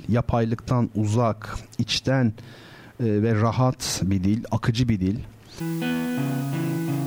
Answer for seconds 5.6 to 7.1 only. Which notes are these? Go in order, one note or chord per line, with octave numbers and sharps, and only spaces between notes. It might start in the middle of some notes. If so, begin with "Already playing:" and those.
Already playing: E3
B3
C#3
E3
C#3